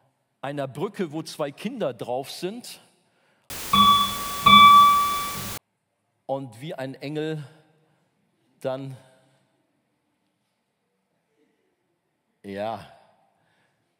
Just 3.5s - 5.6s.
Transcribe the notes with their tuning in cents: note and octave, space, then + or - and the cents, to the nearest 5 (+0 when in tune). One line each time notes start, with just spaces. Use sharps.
D6 -45
D6 -30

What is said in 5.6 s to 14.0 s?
und wie ein Engel dann, ja,